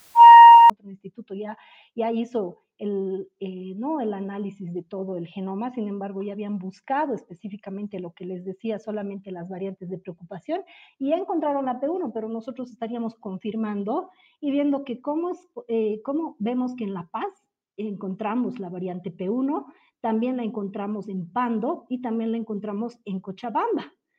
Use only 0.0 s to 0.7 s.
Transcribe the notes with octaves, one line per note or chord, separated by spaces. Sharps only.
A#5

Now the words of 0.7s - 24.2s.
Otro instituto ya, ya hizo el, eh, ¿no? el análisis de todo el genoma, sin embargo ya habían buscado específicamente lo que les decía, solamente las variantes de preocupación, y ya encontraron la P1, pero nosotros estaríamos confirmando y viendo que cómo, eh, cómo vemos que en La Paz encontramos la variante P1, también la encontramos en Pando y también la encontramos en Cochabamba.